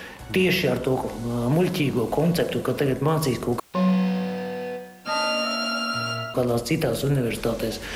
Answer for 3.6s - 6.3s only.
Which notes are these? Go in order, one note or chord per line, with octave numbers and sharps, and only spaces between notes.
F#3 B3 F4
A#3 D#5 A5 F6
E5
A#2